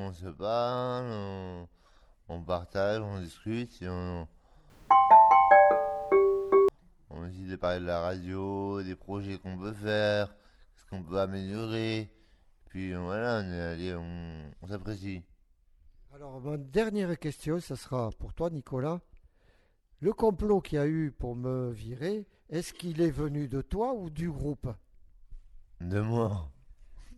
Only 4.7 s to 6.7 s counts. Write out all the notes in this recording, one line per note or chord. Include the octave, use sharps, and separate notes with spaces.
G5 C6
E5 A5
G5 C6
D5 G5
A4
G4
G4